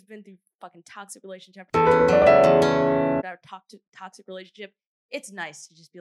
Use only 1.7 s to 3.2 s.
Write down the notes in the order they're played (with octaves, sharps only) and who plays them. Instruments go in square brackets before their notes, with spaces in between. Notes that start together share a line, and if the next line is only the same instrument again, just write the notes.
[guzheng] E2 [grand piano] A4
[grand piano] B4
[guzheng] C#4
[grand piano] B4
[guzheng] F#3 [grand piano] D5
[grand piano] D5
[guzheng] C#3 [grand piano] E5
[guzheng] E2
C#4